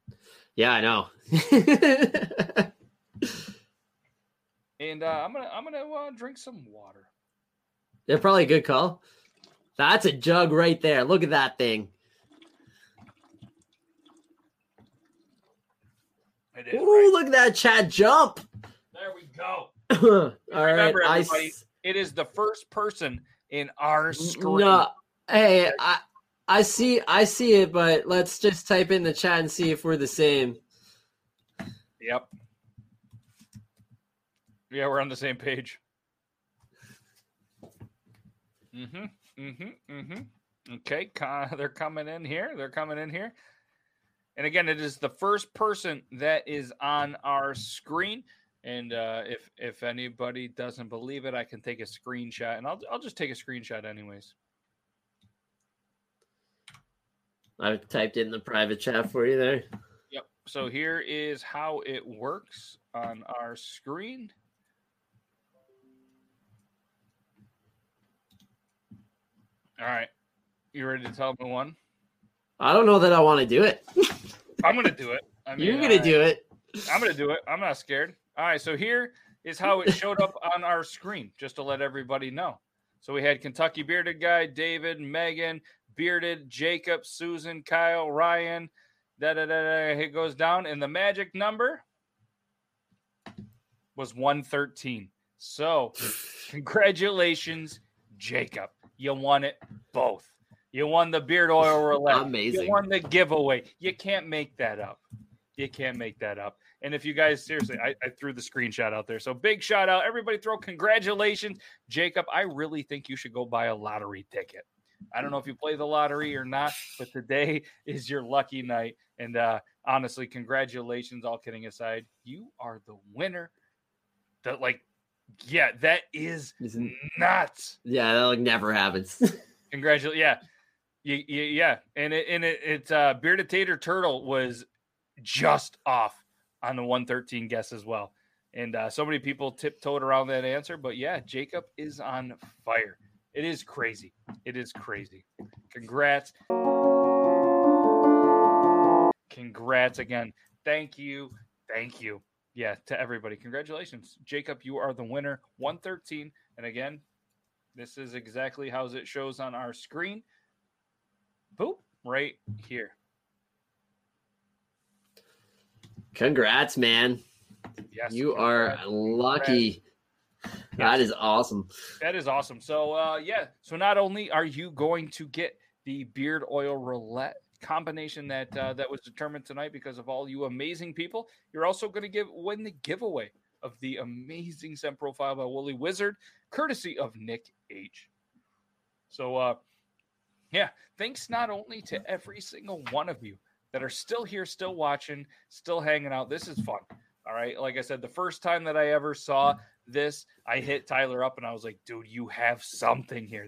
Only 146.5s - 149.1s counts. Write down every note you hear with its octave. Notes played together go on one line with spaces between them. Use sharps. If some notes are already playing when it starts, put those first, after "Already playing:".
Already playing: F#3 A#3
C#4
C#4
F#3
F3
F3
D4
A3
D4
F3
A3
F3
E3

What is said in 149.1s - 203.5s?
Congrats again. Thank you. Thank you. Yeah, to everybody. Congratulations. Jacob, you are the winner. 113. And again, this is exactly how it shows on our screen. Boop, right here. Congrats, man. Yes. You are congrats. lucky. That is awesome. That is awesome. So uh yeah, so not only are you going to get the beard oil roulette combination that uh, that was determined tonight because of all you amazing people. You're also going to give win the giveaway of the amazing scent profile by Woolly Wizard, courtesy of Nick H. So, uh, yeah, thanks not only to every single one of you that are still here, still watching, still hanging out. This is fun. All right. Like I said, the first time that I ever saw this, I hit Tyler up and I was like, dude, you have something here.